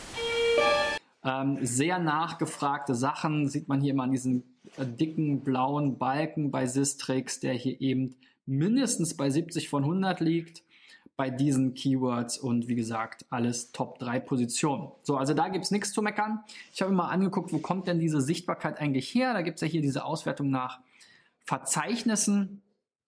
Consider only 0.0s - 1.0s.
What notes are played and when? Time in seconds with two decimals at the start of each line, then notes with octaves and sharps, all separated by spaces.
0.13 A#4
0.58 D5 G#5 A5